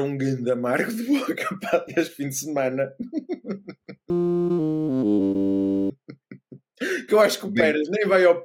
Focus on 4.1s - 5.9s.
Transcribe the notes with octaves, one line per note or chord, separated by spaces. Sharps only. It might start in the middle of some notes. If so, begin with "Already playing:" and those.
Already playing: F3
F3
D#3
C3
G#2
G2
G2